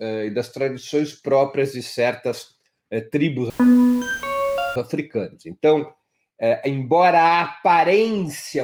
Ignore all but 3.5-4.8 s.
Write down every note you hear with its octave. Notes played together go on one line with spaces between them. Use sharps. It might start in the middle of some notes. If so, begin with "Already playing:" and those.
B3
G6
C#5
F5